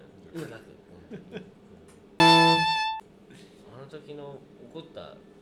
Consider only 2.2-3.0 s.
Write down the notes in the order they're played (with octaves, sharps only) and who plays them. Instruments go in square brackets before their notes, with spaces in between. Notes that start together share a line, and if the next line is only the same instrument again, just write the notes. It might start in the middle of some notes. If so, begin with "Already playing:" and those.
Already playing: [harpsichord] E3 E4 [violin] A5